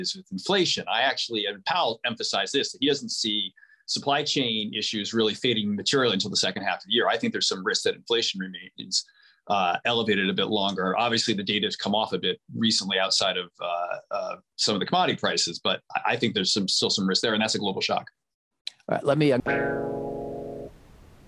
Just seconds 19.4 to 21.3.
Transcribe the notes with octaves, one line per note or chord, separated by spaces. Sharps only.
A#2 C#3 E3